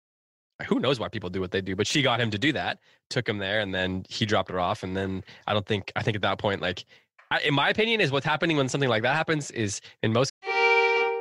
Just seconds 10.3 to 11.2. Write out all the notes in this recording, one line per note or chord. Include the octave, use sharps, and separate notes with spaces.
G4 A#4